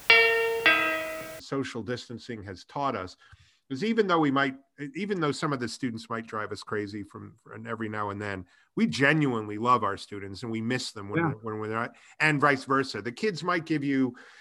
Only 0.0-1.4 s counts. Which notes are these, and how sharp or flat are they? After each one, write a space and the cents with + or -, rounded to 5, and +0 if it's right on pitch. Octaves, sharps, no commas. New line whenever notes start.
A#4 -35 F5 -45
D#4 +40 B4 +0 E5 +30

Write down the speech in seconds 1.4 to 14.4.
social distancing has taught us because even though we might even though some of the students might drive us crazy from, from every now and then we genuinely love our students and we miss them when, yeah. when we're not and vice versa the kids might give you